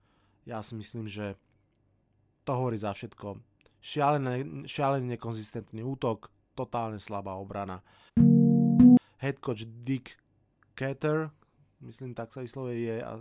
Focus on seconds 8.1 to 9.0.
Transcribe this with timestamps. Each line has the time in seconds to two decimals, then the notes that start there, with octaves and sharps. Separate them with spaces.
8.17 D3 F#3 A#3
8.80 B3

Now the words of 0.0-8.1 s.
Ja si myslím, že to hovorí za všetko. Šialený, šialený nekonzistentný útok, totálne slabá obrana.